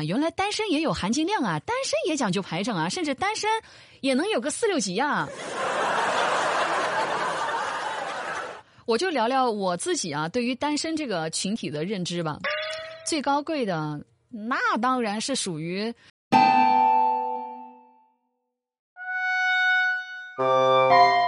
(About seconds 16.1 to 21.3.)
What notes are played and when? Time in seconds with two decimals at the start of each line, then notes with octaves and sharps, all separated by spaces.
16.32 B3 G5 A5 A#5
18.99 F#5
20.39 C3 D6
20.90 F5 B5 C6 A#6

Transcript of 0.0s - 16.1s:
原来单身也有含金量啊，单身也讲究排场啊，甚至单身也能有个四六级啊。我就聊聊我自己啊，对于单身这个群体的认知吧。最高贵的，那当然是属于